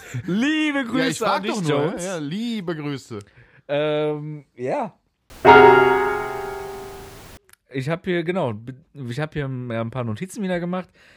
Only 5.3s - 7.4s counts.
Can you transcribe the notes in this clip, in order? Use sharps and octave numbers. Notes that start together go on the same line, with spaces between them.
C3 F#4 G#4 A#5 F6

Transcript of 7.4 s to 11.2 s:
Ich habe hier, genau, ich habe hier ein, paar Notizen wieder gemacht.